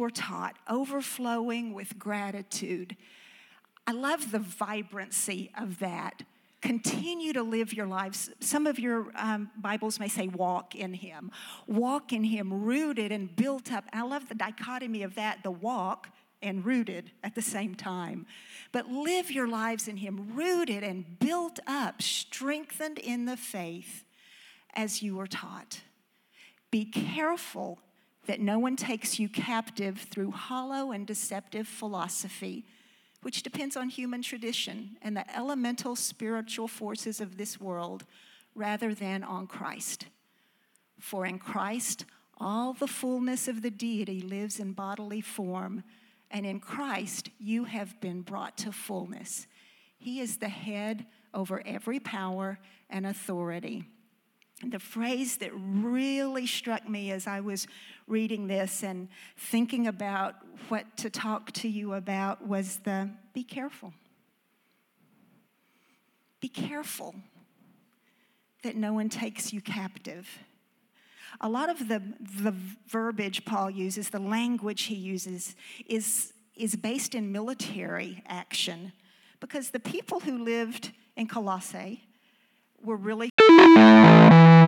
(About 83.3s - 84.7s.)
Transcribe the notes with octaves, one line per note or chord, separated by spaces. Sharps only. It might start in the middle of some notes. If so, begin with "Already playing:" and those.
A4
E4
F#4
A3
E3
E3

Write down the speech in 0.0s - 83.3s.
were taught, overflowing with gratitude. I love the vibrancy of that. Continue to live your lives. Some of your um, Bibles may say, walk in Him. Walk in Him, rooted and built up. I love the dichotomy of that the walk and rooted at the same time. But live your lives in Him, rooted and built up, strengthened in the faith as you were taught. Be careful that no one takes you captive through hollow and deceptive philosophy, which depends on human tradition and the elemental spiritual forces of this world rather than on Christ. For in Christ, all the fullness of the deity lives in bodily form, and in Christ, you have been brought to fullness. He is the head over every power and authority the phrase that really struck me as I was reading this and thinking about what to talk to you about was the be careful. Be careful that no one takes you captive. A lot of the, the verbiage Paul uses, the language he uses, is, is based in military action because the people who lived in Colossae were really